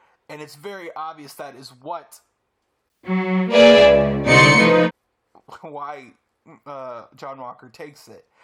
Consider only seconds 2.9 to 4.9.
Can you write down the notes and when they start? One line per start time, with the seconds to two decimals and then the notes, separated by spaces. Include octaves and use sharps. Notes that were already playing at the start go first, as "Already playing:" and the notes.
3.06 F#3
3.52 A#3 G#4 B4 D5 E5
3.81 C#2
4.27 C2 D3 D#4 D5 C6 C#7
4.58 F3 A3 D#4 B4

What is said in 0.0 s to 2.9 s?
and it's very obvious that is what